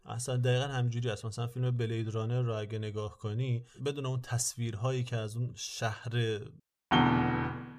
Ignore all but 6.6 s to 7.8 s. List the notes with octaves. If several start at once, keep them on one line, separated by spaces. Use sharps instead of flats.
F1 E2 B2 D3 G7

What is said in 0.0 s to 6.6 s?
اصلا دقیقا همینجوری هست. مثلا فیلم بلید رانر رو اگه نگاه کنی بدون اون تصویرهایی که از اون شهر